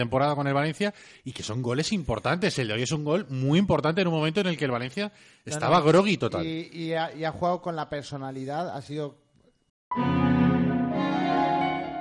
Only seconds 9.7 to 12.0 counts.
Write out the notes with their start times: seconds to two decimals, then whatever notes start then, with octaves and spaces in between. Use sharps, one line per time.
9.91 B5
9.96 F2 C#3 F3 B3 A#5
10.20 G#5
10.44 F#5
10.67 F5
10.90 D#3 F#3 C#4 F4 D#5
11.14 F#5
11.21 F5
11.28 F#5
11.37 G#5
11.61 F#5
11.84 F5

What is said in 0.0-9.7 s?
temporada con el Valencia, y que son goles importantes. El de hoy es un gol muy importante en un momento en el que el Valencia estaba No, no. groggy total. Y, y ha, y ha jugado con la personalidad, ha sido